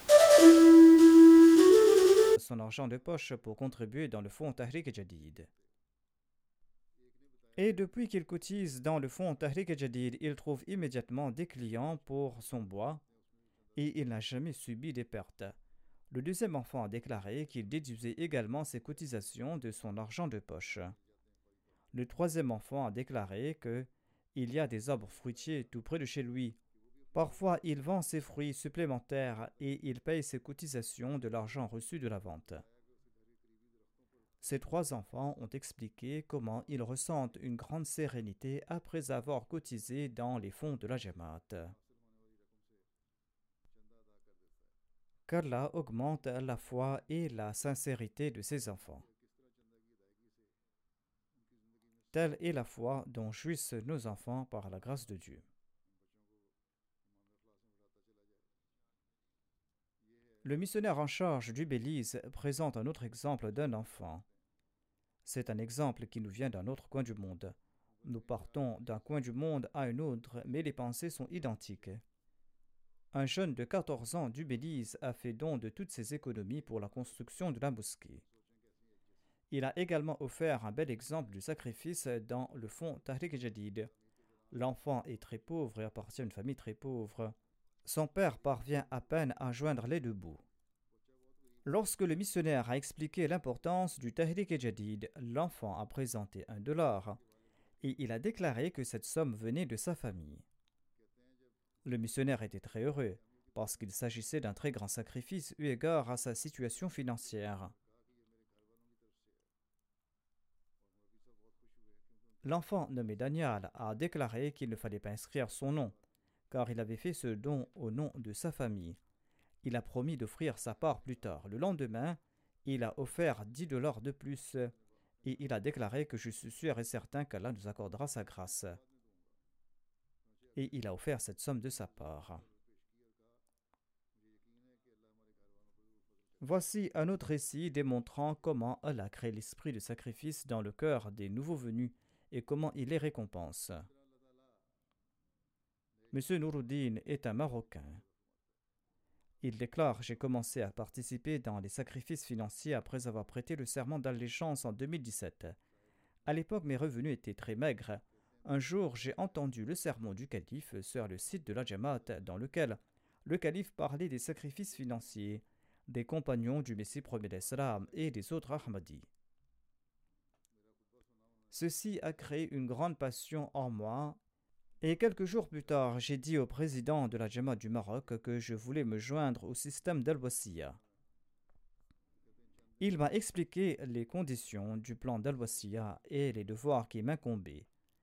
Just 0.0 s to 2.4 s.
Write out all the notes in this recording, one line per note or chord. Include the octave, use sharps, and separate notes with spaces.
D5
E5
D5
E4
E4
F#4
A4
G4
F#4
G4
A4